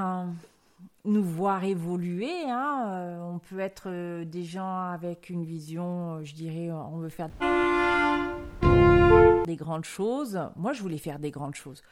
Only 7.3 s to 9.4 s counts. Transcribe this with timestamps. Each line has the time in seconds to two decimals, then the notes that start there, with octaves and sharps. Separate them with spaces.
7.42 D4 F4
8.63 E1 C#2 G#2 F4
9.10 A4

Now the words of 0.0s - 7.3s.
Hein nous voir évoluer. Hein. Euh, on peut être euh, des gens avec une vision, je dirais, on veut faire